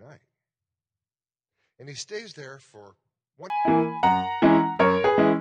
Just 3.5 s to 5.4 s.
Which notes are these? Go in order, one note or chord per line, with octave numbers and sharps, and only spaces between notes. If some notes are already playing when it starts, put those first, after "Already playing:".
Already playing: G#5 B5
E3 A#3 E4
F#2 F#5 A#5
E3 G#3 C#4 E4
F#2 A#4 C#5
G#4 B4
E3 G#3 C#4 E4